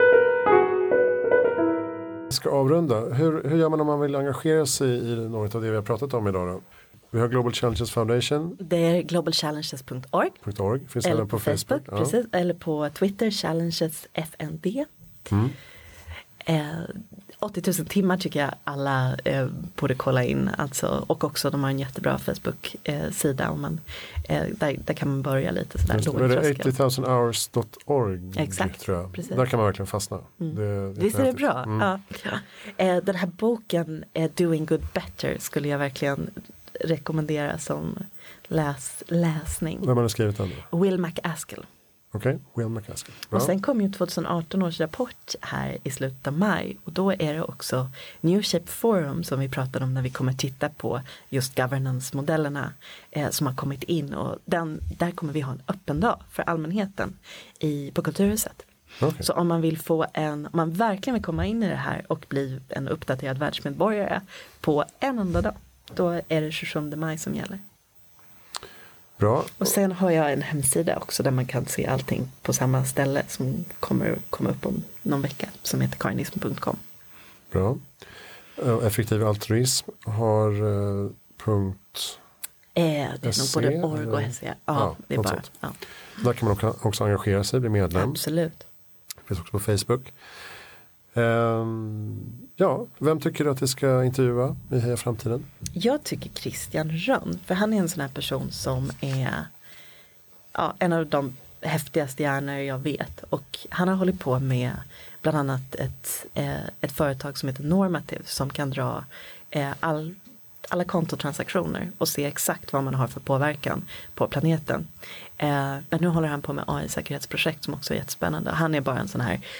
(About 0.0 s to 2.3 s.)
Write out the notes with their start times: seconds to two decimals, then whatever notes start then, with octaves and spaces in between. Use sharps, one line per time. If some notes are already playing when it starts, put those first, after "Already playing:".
Already playing: A#4 B4
0.12 A#4
0.46 G#4
0.52 F#4
0.91 B4
1.24 A#4
1.31 B4
1.44 A#4
1.58 E4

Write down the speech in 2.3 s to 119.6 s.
ska avrunda. Hur, hur gör man om man vill engagera sig i något av det vi har pratat om idag? Då? Vi har Global Challenges Foundation. Det är globalchallenges.org. Finns eller på Facebook. Facebook precis, Eller på Twitter, challengesfnd. Mm. Eh, 80 000 timmar tycker jag alla eh, borde kolla in. Alltså, och också de har en jättebra Facebook-sida. Eh, eh, där, där kan man börja lite sådär. Just, är det 80,000hours.org? Exakt, tror jag. Precis. Där kan man verkligen fastna. Mm. Det, Visst är det bra? Mm. Ja. Eh, den här boken, eh, Doing Good Better, skulle jag verkligen rekommendera som läs, läsning. Vem har skrivit den? Will McAskill. Okej, okay. Will McCaskill. Och sen kom ju 2018 års rapport här i slutet av maj och då är det också New Shape Forum som vi pratade om när vi kommer titta på just governance-modellerna eh, som har kommit in och den, där kommer vi ha en öppen dag för allmänheten i, på Kulturhuset. Okay. Så om man vill få en, om man verkligen vill komma in i det här och bli en uppdaterad världsmedborgare på en enda dag, då är det 27 maj som gäller. Bra. Och sen har jag en hemsida också där man kan se allting på samma ställe som kommer komma upp om någon vecka som heter karinism.com. Bra. Eh, Effektiv altruism har eh, punkt. Eh, det är SE, nog både org och? SE. Ja, Ja, det är bara. Ja, Där kan man också- engagera sig, bli medlem. absolut. Finns också på Facebook. Ehm, ja, vem tycker du att vi ska intervjua i Heja Framtiden? Jag tycker Christian Rönn, för han är en sån här person som är ja, en av de häftigaste hjärnor jag vet. Och han har hållit på med bland annat ett, eh, ett företag som heter Normative som kan dra eh, all, alla kontotransaktioner och se exakt vad man har för påverkan på planeten. Eh, men nu håller han på med AI-säkerhetsprojekt som också är jättespännande. Han är bara en sån här